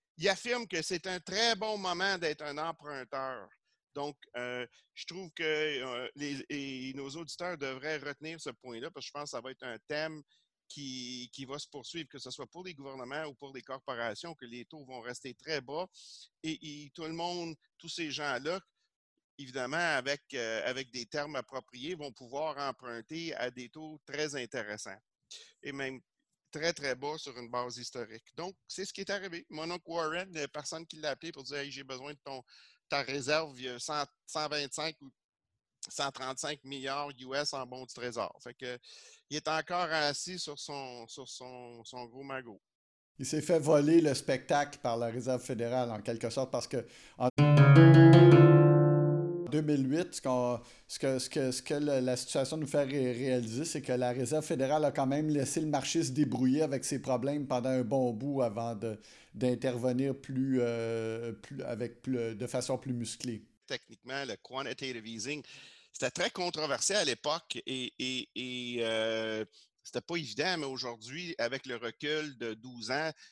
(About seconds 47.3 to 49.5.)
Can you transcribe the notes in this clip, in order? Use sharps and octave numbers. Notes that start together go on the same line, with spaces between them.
D3
C#3
E3
E3
F3
D3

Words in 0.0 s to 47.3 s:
il affirme que c'est un très bon moment d'être un emprunteur. Donc, euh, je trouve que euh, nos auditeurs devraient retenir ce point-là parce que je pense que ça va être un thème qui, va se poursuivre, que ce soit pour les gouvernements ou pour les corporations, que les taux vont rester très bas. Et, tout le monde, tous ces gens-là, évidemment, avec, euh, avec des termes appropriés, vont pouvoir emprunter à des taux très intéressants et même très, très bas sur une base historique. Donc, c'est ce qui est arrivé. Mon oncle Warren, personne qui l'a appelé pour dire hey, j'ai besoin de ton, ta réserve, il y a 125 ou 135 milliards US en bons du trésor. Fait que, il est encore assis sur son, sur son, son gros magot. Il s'est fait voler le spectacle par la Réserve fédérale, en quelque sorte, parce qu'en